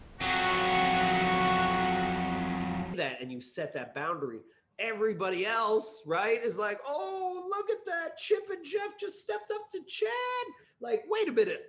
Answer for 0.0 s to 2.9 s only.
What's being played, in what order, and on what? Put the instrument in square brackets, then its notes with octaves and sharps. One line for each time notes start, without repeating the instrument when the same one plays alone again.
[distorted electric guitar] F2 F#3 [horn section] F#4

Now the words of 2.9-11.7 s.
that and you set that boundary, everybody else, right, is like, oh, look at that. Chip and Jeff just stepped up to Chad. Like, wait a minute,